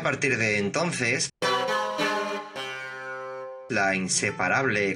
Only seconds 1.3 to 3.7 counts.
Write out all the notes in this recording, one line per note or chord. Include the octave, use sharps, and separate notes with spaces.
B2 F#3 B4
G#3
G3 G#3 D4
C3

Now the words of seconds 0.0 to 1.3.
a partir de entonces